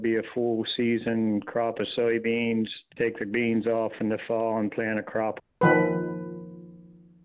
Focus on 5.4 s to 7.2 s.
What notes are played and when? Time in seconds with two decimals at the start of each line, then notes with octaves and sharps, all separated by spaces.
5.61 D#3 F3 B4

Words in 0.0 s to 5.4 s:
be a full season crop of soybeans. Take the beans off in the fall and plant a crop